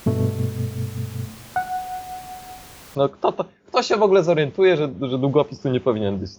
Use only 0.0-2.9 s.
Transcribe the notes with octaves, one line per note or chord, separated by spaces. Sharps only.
G2 B2 A3
F#5